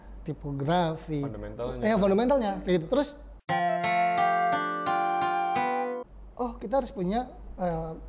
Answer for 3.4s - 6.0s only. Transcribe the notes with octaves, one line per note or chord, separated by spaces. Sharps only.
F3 G5
F5
E5
A3 F5
G4
D4
F4 G5
F4
B3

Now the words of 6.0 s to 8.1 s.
oh kita harus punya eh,